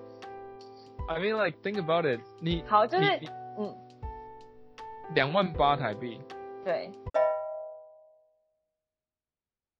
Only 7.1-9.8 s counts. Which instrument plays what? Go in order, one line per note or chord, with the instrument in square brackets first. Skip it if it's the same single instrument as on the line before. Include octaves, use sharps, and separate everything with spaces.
[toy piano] B4 C#5 D#5 E5 G5 B5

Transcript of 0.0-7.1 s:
I mean like think about it，你好，就是 嗯，两万八台币，对，